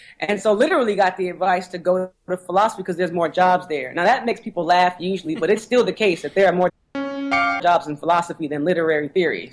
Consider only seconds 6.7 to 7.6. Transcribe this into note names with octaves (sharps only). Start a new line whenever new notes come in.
C#4
F5 G5 D6 C#7